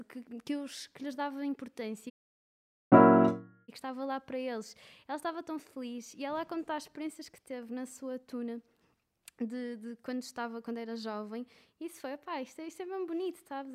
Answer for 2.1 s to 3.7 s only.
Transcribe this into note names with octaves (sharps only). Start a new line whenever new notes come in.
A#2 F#3 C#4 E4 A#4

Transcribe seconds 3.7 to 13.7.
e que estava lá para eles. Ela estava tão feliz e ela a contar as experiências que teve na sua tuna de, de, quando estava, quando era jovem. Isso foi, pá, isto, é, isto é bem bonito, sabes?